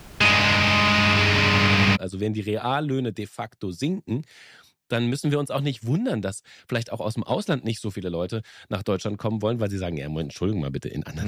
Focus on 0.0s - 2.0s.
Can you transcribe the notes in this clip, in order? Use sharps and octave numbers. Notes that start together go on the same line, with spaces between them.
G2 G#3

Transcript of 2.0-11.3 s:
Also wenn die Reallöhne de facto sinken, dann müssen wir uns auch nicht wundern, dass vielleicht auch aus dem Ausland nicht so viele Leute nach Deutschland kommen wollen, weil sie sagen, ja, Entschuldigung mal bitte, in anderen